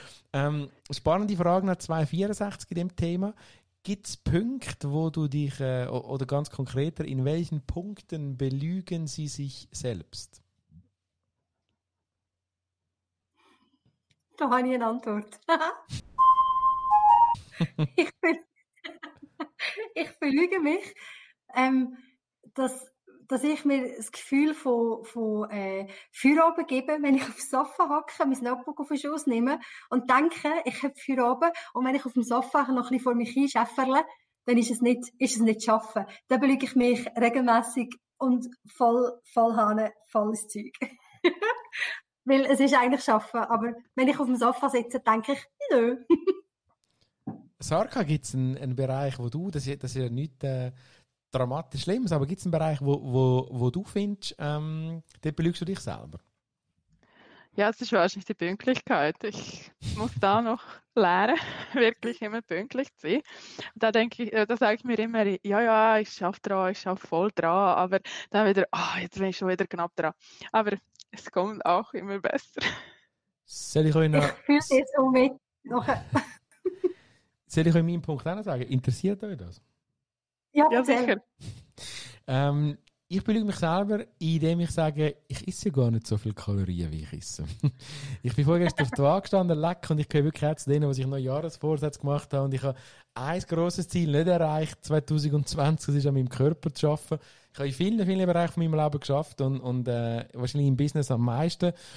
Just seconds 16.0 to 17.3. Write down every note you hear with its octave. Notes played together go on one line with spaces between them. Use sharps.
C6
G#5
A#5